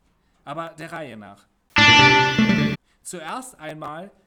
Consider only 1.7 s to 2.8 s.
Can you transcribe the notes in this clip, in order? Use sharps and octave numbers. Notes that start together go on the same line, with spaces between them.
A2 D4
A#2
C3
A3
G3
D3